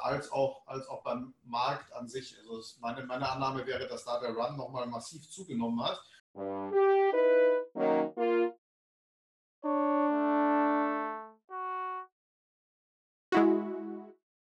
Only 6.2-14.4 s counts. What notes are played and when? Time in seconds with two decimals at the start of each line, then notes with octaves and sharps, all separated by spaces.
6.36 G2
6.72 G4
7.12 D#4 E4 B4
7.76 D#3 F#3 A#3 C#4 D#4
8.17 A#3 F4
9.65 D4 C#5
10.11 A3
11.51 F#4
13.32 G#3 E4 F#4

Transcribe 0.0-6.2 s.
als auch, als auch beim Markt an sich. Also meine, meine Annahme wäre, dass da der Run nochmal massiv zugenommen hat,